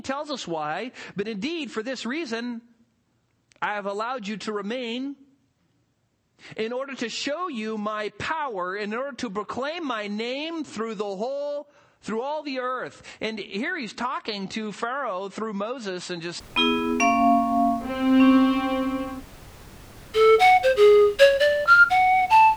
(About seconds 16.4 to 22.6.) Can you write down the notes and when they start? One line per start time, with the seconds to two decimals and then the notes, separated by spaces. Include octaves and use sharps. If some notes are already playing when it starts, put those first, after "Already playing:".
16.56 B3 E4 G#4
17.00 A#3 C#4 F5
17.84 C4
18.20 C#4
20.14 A4
20.39 F#5
20.63 C5
20.77 G#4
21.19 C#5
21.40 D5
21.67 F6
21.90 F#5
22.30 A5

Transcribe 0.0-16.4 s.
tells us why, but indeed for this reason I have allowed you to remain in order to show you my power, in order to proclaim my name through the whole, through all the earth. And here he's talking to Pharaoh through Moses and just